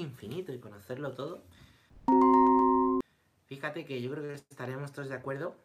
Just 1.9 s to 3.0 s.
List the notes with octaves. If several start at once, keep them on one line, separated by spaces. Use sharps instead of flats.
C4 F#4 A#5
C6
A#5
A#5
C4 F#4 C6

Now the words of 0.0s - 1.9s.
infinito y conocerlo todo.